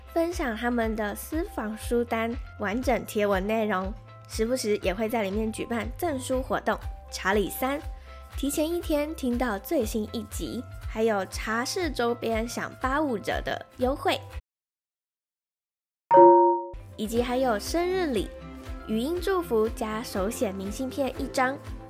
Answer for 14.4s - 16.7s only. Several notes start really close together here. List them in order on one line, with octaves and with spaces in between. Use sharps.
A#5 C#5 F4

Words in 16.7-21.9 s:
以及还有生日礼，语音祝福加手写明信片一张。